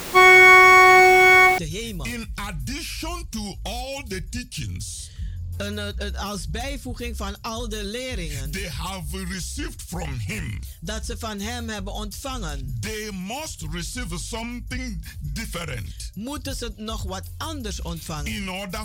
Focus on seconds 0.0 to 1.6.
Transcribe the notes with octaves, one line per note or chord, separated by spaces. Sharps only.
F#4 C#6